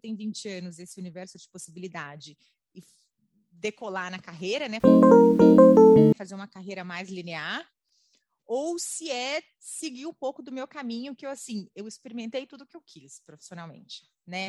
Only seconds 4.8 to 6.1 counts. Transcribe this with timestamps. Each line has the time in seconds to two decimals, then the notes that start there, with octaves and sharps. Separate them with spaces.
4.84 F#3 A3 C4 D#4 C5
5.03 C5
5.11 A#4
5.39 F#3 A3 C4 D#4 A#4
5.58 C5
5.77 A4
5.96 D3 A3 D#4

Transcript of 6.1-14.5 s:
Fazer uma carreira mais linear, ou se é seguir um pouco do meu caminho, que eu, assim, eu experimentei tudo que eu quis profissionalmente, né?